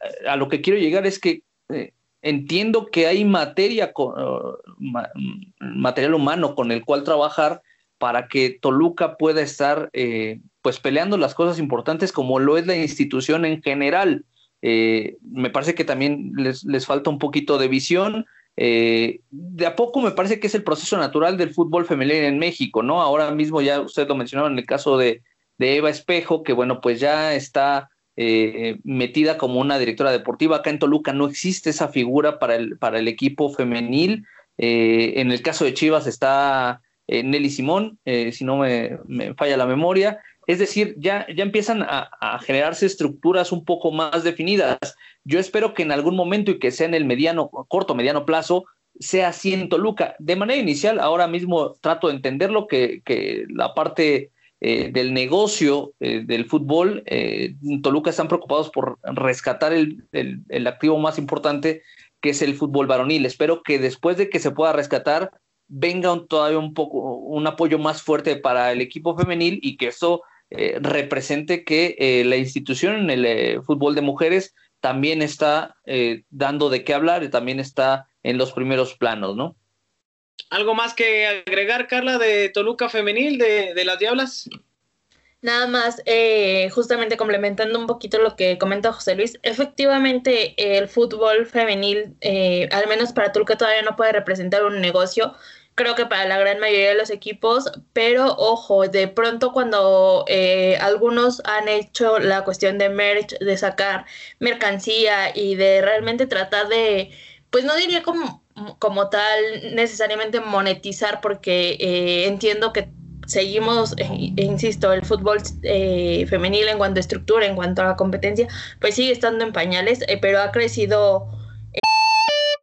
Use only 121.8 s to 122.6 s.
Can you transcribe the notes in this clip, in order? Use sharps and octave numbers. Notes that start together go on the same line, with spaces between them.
A5
D5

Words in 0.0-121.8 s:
a, lo que quiero llegar es que eh, entiendo que hay materia, material humano con el cual trabajar para que Toluca pueda estar eh, pues peleando las cosas importantes como lo es la institución en general. Eh, me parece que también les, les, falta un poquito de visión. De a poco me parece que es el proceso natural del fútbol femenino en México, ¿no? Ahora mismo ya usted lo mencionaba en el caso de, Eva Espejo, que bueno, pues ya está eh, metida como una directora deportiva. Acá en Toluca no existe esa figura para el, para el equipo femenil. Eh, en el caso de Chivas está eh, Nelly Simón, si no me, falla la memoria. Es decir, ya, ya empiezan a, generarse estructuras un poco más definidas. Yo espero que en algún momento y que sea en el mediano, corto, mediano plazo, sea así en Toluca. De manera inicial, ahora mismo trato de entenderlo que, que la parte eh, del negocio eh, del fútbol, eh, Toluca están preocupados por rescatar el, el, activo más importante que es el fútbol varonil. Espero que después de que se pueda rescatar venga todavía un poco un apoyo más fuerte para el equipo femenil y que eso represente que la institución en el fútbol de mujeres también está dando de qué hablar y también está en los primeros planos, ¿no? ¿Algo más que agregar, Carla, de Toluca Femenil, de, las Diablas? Nada más, eh, justamente complementando un poquito lo que comenta José Luis, efectivamente el fútbol femenil, eh, al menos para Tulca todavía no puede representar un negocio, creo que para la gran mayoría de los equipos, pero ojo, de pronto cuando eh, algunos han hecho la cuestión de merch, de sacar mercancía y de realmente tratar de, pues no diría como, como tal necesariamente monetizar, porque entiendo que seguimos, eh, insisto, el fútbol eh, femenil en cuanto a estructura, en cuanto a la competencia, pues sigue estando en pañales, eh, pero ha crecido